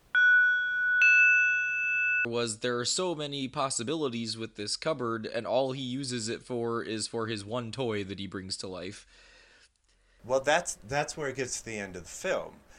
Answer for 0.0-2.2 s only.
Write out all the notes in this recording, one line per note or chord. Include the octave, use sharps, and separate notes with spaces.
F#6
E7